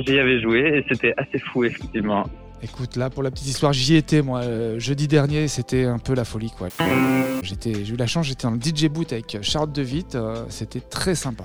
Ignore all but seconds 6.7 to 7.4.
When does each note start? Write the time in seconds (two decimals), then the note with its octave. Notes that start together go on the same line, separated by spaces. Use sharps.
6.80 E3
6.85 F#2
6.91 C3